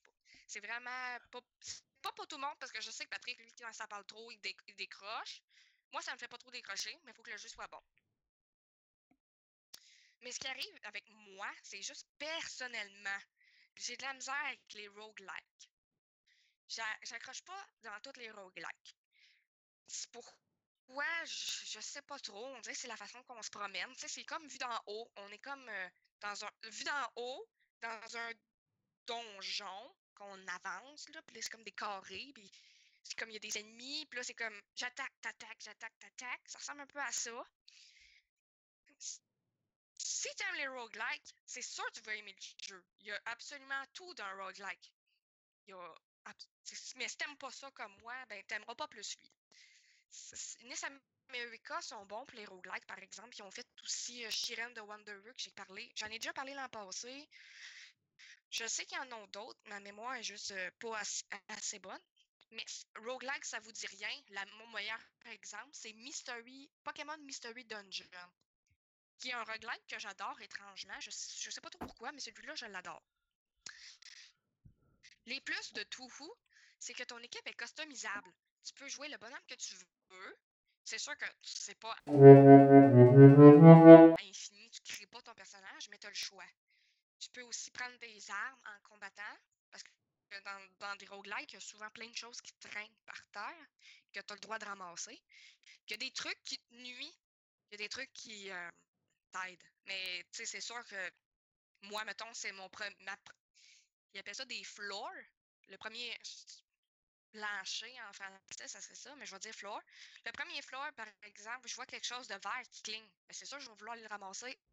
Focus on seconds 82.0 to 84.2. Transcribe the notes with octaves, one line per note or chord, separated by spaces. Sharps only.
D3
C#3
C#3
C#3
B2
C#3
D3
E3
E3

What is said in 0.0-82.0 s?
pas. C'est vraiment pas, pas pour tout le monde parce que je sais que Patrick, lui, quand ça parle trop, il, dé- il décroche. Moi, ça me fait pas trop décrocher, mais il faut que le jeu soit bon. Mais ce qui arrive avec moi, c'est juste personnellement, j'ai de la misère avec les roguelikes. J'a- J'accroche pas dans toutes les roguelikes. C'est pourquoi, je, je sais pas trop. On dirait que c'est la façon qu'on se promène. Tu sais, c'est comme vu d'en haut. On est comme euh, dans un. Vu d'en haut, dans un donjon qu'on avance, là. Puis c'est comme des carrés. Puis c'est comme il y a des ennemis. Puis là, c'est comme j'attaque, t'attaque, j'attaque, t'attaque. Ça ressemble un peu à ça. si tu aimes les roguelikes, c'est sûr que tu vas aimer le jeu. Il y a absolument tout d'un roguelike. Mais si t'aimes pas ça comme moi, ben t'aimeras pas plus lui. Ness America sont bons pour les roguelikes, par exemple. Ils ont fait aussi euh, Shiren de Wonderwood que j'ai parlé. J'en ai déjà parlé l'an passé. Je sais qu'il y en a d'autres. Ma mémoire est juste euh, pas assez, bonne. Mais roguelike, ça vous dit rien. La, mon meilleur exemple, c'est Mystery, Pokémon Mystery Dungeon, qui est un roguelike que j'adore étrangement. Je, je sais pas trop pourquoi, mais celui-là, je l'adore. Les plus de Touhou, c'est que ton équipe est customisable. Tu peux jouer le bonhomme que tu veux. C'est sûr que c'est pas